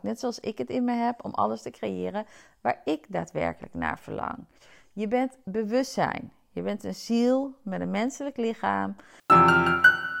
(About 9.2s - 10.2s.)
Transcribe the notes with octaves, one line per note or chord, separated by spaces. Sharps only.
E2 C3 F3 E6
F6
F6
F#6